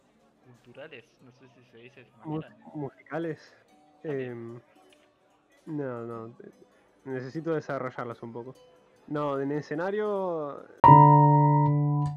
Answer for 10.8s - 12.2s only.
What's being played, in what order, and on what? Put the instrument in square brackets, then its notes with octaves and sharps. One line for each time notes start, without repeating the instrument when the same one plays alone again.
[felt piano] D3 B5 [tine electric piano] A#5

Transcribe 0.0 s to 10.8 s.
culturales, no sé si se dice de esa Mu- manera. musicales. No, no. Necesito desarrollarlos un poco. No, en escenario